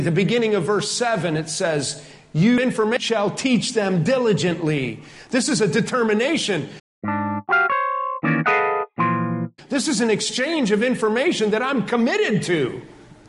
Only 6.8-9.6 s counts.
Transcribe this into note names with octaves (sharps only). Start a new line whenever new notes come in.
G#2 D4
F#4 G4 C5 F5
C5 C#5
D#3 E3 A#3 C#4 D5
G#4 A4 B4 D#5 F5 F#5
A#2 E3 F3 C6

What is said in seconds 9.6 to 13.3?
This is an exchange of information that I'm committed to.